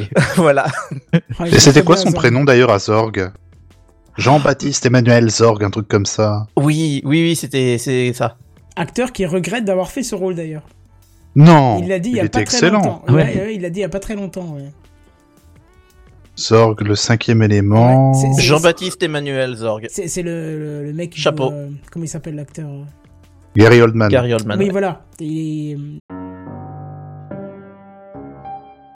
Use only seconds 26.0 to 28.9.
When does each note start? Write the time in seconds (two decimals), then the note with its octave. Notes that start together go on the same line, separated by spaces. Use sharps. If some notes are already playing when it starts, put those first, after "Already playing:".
26.10 F#2
26.47 G1
27.31 G3
28.14 C#2
28.45 G5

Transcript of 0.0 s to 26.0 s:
voilà. Ah, Et c'était quoi son prénom d'ailleurs à Zorg? Jean-Baptiste Emmanuel Zorg, un truc comme ça. Oui, oui, oui, c'était c'est ça. Acteur qui regrette d'avoir fait ce rôle d'ailleurs. Non, Il l'a dit il y a était pas très excellent. longtemps. Ouais. Ouais, ouais, il l'a dit il y a pas très longtemps. ouais. Zorg, le cinquième élément. Jean-Baptiste Emmanuel Zorg. C'est le, le, le mec. qui Chapeau. joue, euh, comment il s'appelle l'acteur euh Gary Oldman. Gary Oldman. Oui, ouais. voilà. Et,